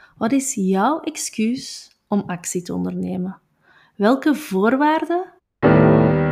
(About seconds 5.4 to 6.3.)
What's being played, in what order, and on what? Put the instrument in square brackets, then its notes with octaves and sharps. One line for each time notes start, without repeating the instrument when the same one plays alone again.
[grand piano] D#2 D#3 G3 B3 [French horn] A2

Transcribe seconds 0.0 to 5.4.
Wat is jouw excuus om actie te ondernemen? Welke voorwaarden